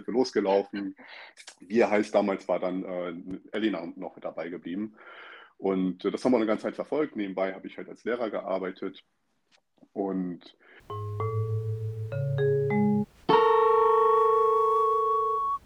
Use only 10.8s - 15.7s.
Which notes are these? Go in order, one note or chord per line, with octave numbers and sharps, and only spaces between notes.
G#2
A2
C#3
G#4
G#3
A4 A#4 C#6